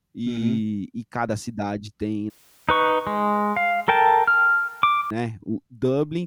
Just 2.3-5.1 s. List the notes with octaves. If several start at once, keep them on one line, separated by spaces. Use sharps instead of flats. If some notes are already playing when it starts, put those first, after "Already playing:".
D#4 B4 C#6
G#3
F5
A4 A#4 G5 A5
F6
D6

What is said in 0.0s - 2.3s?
e, uhum. e, cada cidade tem,